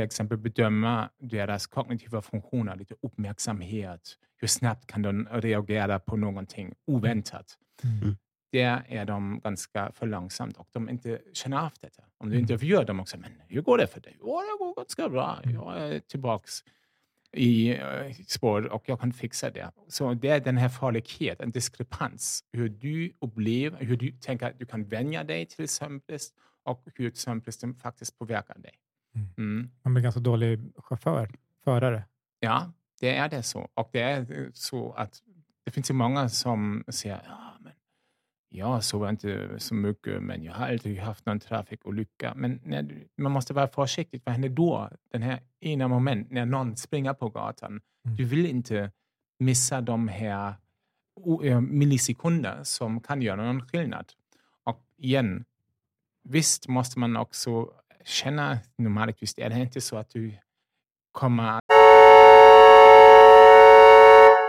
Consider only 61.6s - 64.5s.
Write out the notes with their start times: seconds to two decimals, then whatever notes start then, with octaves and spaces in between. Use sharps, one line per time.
61.70 A4 C#5 F#5 A#5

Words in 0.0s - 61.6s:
exempel bedömer deras kognitiva funktioner, lite uppmärksamhet, hur snabbt kan de reagera på någonting oväntat. Mm. Där är de ganska för långsamt och de inte känner av detta. Om du intervjuar dem också, men hur går det för dig? Åh, det går ganska bra. Jag är tillbaks i eh, spår och jag kan fixa det. Så det är den här farligheten, en diskrepans. Hur du upplever, hur du tänker att du kan vänja dig till sömnbrist och hur sömnbristen faktiskt påverkar dig. Mm. Man blir ganska dålig chaufför, förare. Ja, det är det så. Och det är så att det finns ju många som säger, ja, men ja, sover inte så mycket, men jag har aldrig haft någon trafikolycka. Men när man måste vara försiktig. Vad händer då? Den här ena moment när någon springer på gatan. Mm. Du vill inte missa de här eh, millisekunder som kan göra någon skillnad. Och igen, visst måste man också känna, normaltvis är det inte så att du kommer